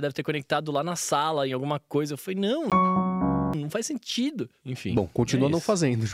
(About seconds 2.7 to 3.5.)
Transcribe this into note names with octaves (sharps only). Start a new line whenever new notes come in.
F#3 C#6
F#3
C#2